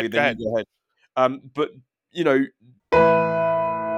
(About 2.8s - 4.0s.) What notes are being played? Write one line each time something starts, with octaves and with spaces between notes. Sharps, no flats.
A2 E3 B4